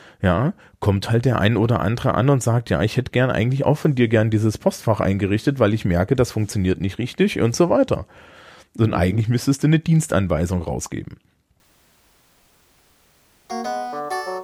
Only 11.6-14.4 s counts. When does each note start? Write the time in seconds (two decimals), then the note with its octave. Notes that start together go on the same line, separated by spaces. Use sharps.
13.50 A#3 F#4
13.64 G#3 B3
13.93 D3
14.11 F#4 A4 D5
14.26 F#3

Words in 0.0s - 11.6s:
ja, kommt halt der ein oder andere an und sagt, ja, ich hätte gern eigentlich auch von dir gern dieses Postfach eingerichtet, weil ich merke, das funktioniert nicht richtig und so weiter. Und eigentlich müsstest du eine Dienstanweisung rausgeben.